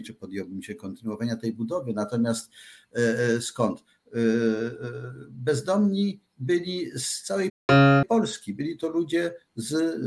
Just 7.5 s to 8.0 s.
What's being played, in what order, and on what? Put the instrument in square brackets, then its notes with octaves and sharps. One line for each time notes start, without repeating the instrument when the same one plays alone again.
[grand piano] C#3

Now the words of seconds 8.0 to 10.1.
Polski, byli to ludzie z,